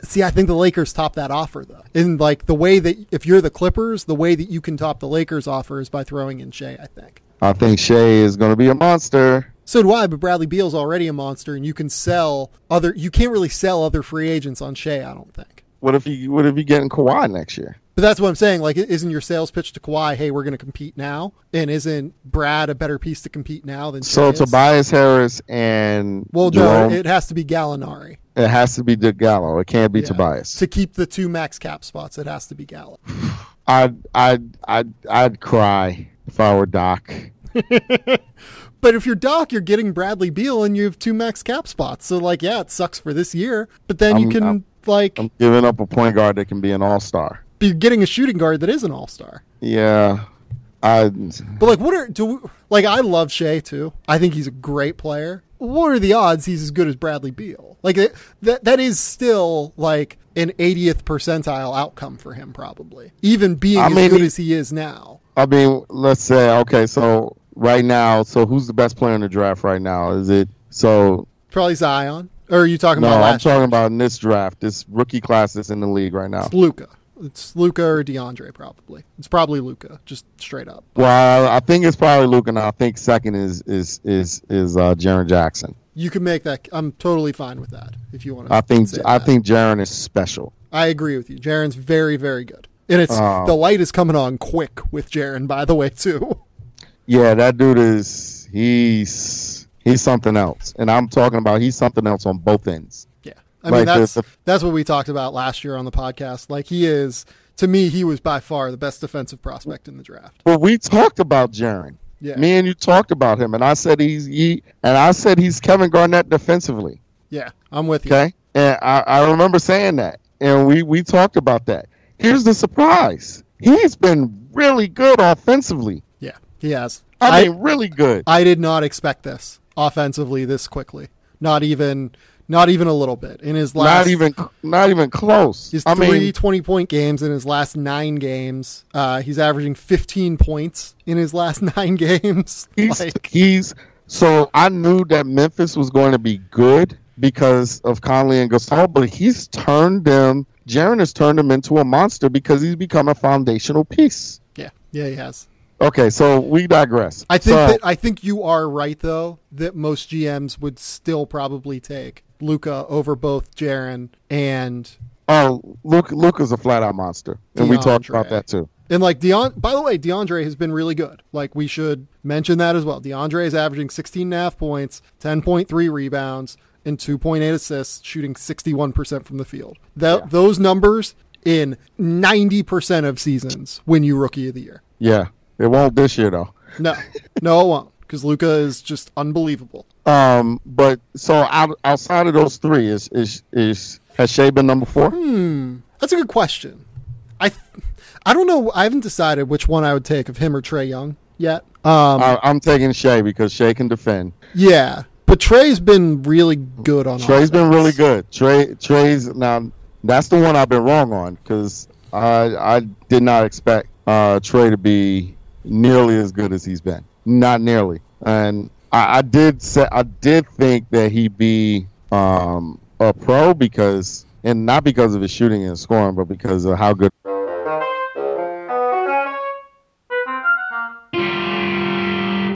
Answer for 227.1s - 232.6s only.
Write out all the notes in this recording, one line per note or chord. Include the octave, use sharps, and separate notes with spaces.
G2
F2
D#3
C5
C#2
F3
B3
F#4
C#4
C#5
B4
C4
F5
F#5
A#3
G3 F4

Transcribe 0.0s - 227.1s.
I, see, I think the Lakers top that offer though. In like the way that if you're the Clippers, the way that you can top the Lakers offer is by throwing in Shai. I think. I think Shai is going to be a monster. So do I, but Bradley Beal's already a monster, and you can sell other. You can't really sell other free agents on Shai. I don't think. What if you What if you getting Kawhi next year? But that's what I'm saying. Like, isn't your sales pitch to Kawhi, "Hey, we're going to compete now," and isn't Brad a better piece to compete now than? So Shai Tobias Harris and well, Jerome, no, it has to be Gallinari. It has to be the Gallo. It can't be yeah. Tobias. To keep the two max cap spots, it has to be Gallo. I'd I'd I'd I'd cry if I were Doc. but if you're Doc, you're getting Bradley Beal and you have two max cap spots. So like, yeah, it sucks for this year, but then I'm, you can I'm, like I'm giving up a point guard that can be an all star. You're getting a shooting guard that is an all star. Yeah. I, but like, what are do we, like? I love Shai too. I think he's a great player. What are the odds he's as good as Bradley Beal? Like it, that that is still like an 80th percentile outcome for him, probably even being I as mean, good as he is now. I mean, let's say okay, so right now. So who's the best player in the draft right now? Is it so? Probably Zion. Or are you talking no, about? I'm talking year? about in this draft, this rookie class that's in the league right now. It's Luka. It's Luka or DeAndre probably. It's probably Luka, just straight up. Well, I think it's probably Luka, and I think second is is is is uh, Jaren Jackson. You can make that. I'm totally fine with that. If you want to. I think I think Jaren is special. I agree with you. Jaren's very very good, and it's uh, the light is coming on quick with Jaren. By the way, too. Yeah, that dude is he's he's something else, and I'm talking about he's something else on both ends. I like mean that's the, the, that's what we talked about last year on the podcast. Like he is to me, he was by far the best defensive prospect in the draft. Well, we talked about Jaren. Yeah. Me and you talked about him, and I said he's he, and I said he's Kevin Garnett defensively. Yeah, I'm with you. Okay, and I, I remember saying that, and we we talked about that. Here's the surprise: he's been really good offensively. Yeah, he has. I mean, I, really good. I did not expect this offensively this quickly. Not even, not even a little bit. In his last, not even, not even close. His I three mean, 20 point games in his last nine games. Uh, he's averaging 15 points in his last nine games. He's, like, he's so I knew that Memphis was going to be good because of Conley and Gasol, but he's turned them. Jaren has turned him into a monster because he's become a foundational piece. Yeah, yeah, he has. Okay, so we digress. I think so, that I think you are right though that most GMs would still probably take Luka over both Jaren and Oh, Luke Luka's a flat out monster. And DeAndre. we talked about that too. And like Deon, by the way, DeAndre has been really good. Like we should mention that as well. DeAndre is averaging 16 and a half points, 10.3 rebounds, and 2.8 assists, shooting 61% from the field. Yeah. Those numbers in 90% of seasons win you rookie of the year. Yeah, it won't this year though. No, no, it won't because Luka is just unbelievable. Um, but so out, outside of those three, is is is has Shai been number four? Hmm. That's a good question. I, I don't know. I haven't decided which one I would take of him or Trae Young yet. Um, I, I'm taking Shai because Shai can defend. yeah, but Trae's been really good on. Trae's been really good. Trae Trae's now that's the one I've been wrong on because I I did not expect uh, Trae to be nearly as good as he's been. Not nearly, and I, I did say I did think that he'd be um, a pro because and not because of his shooting and scoring, but because of how good